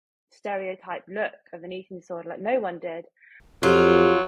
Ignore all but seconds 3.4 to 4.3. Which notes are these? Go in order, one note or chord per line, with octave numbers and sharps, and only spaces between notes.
F2 F#3 F4 G4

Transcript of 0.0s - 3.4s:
stereotype look of an eating disorder like no one did